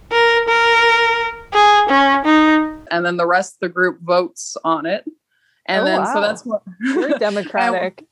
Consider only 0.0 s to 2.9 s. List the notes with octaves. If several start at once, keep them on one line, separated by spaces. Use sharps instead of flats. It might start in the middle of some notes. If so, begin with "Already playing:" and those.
A#4
A#4
G#4
C#4
D#4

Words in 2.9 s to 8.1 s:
and then the rest of the group votes on it. And oh, then wow. so that's what Very democratic.